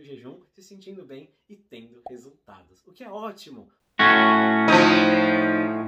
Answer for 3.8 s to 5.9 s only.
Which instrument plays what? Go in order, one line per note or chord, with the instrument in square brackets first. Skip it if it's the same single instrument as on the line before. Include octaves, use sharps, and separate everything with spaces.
[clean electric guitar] A2 C#4 F#4
[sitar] F3 D#4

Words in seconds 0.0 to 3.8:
jejum, se sentindo bem e tendo resultados, o que é ótimo.